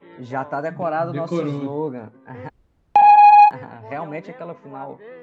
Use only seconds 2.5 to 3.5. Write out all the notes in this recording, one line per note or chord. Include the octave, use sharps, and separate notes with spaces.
G#5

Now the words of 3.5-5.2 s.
Realmente aquela final